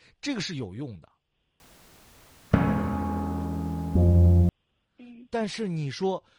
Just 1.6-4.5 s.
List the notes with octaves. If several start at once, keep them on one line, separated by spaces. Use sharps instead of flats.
E2 G#3 C#4
F2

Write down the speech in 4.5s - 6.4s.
嗯，但是你说